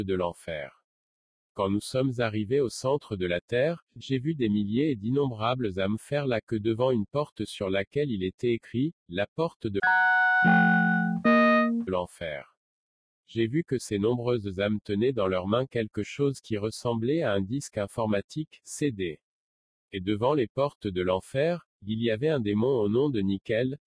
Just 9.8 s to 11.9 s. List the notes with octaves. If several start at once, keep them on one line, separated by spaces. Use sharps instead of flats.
F#5 A#5 G#6
F3 A3 G5
A#3 D#5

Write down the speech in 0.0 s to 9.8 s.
de l'enfer. Quand nous sommes arrivés au centre de la terre, j'ai vu des milliers et d'innombrables âmes faire la queue devant une porte sur laquelle il était écrit, la porte de